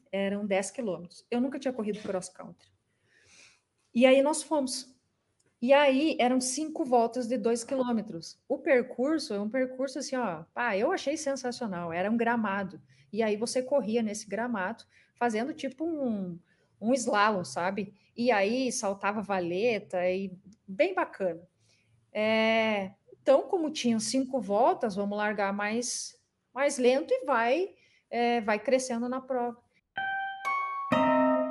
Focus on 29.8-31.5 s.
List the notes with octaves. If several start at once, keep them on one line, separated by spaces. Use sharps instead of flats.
G5
C#6
C4 D#5 E5 A#5